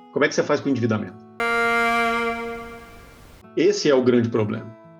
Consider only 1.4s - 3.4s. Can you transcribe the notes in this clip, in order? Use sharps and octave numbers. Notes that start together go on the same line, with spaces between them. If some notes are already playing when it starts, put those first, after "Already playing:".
Already playing: A#3